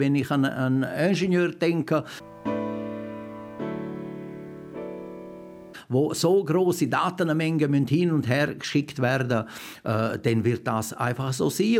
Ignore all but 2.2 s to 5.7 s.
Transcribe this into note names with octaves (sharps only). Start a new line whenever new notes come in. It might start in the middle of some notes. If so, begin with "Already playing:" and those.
Already playing: A2 E3 D5
A2 A3 D4 B4 D5
D3 F#3 A3 E4 A4
F#3 B3 E4 A4 D5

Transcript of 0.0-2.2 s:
Wenn ich an einen Ingenieur denke,